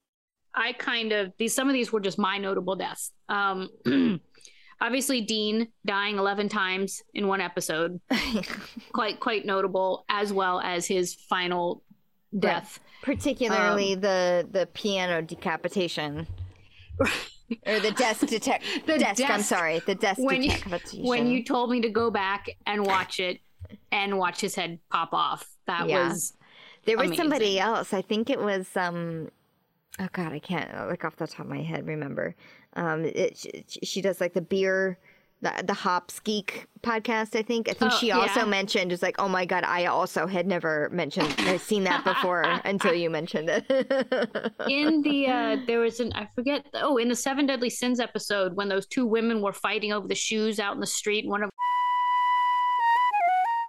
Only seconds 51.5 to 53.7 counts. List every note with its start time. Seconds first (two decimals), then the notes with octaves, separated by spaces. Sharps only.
51.59 B5
52.80 A#5
52.97 B5
53.12 G#5
53.21 F5
53.28 F#5
53.45 A#5